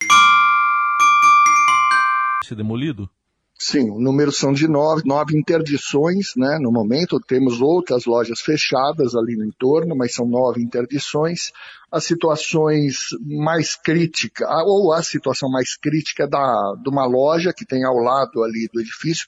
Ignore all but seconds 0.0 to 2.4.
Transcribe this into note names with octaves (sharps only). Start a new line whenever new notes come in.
C7
C6 D6 F6 D7
D6 D7
D6 D7
C7
D7
C6 C7
C6 G6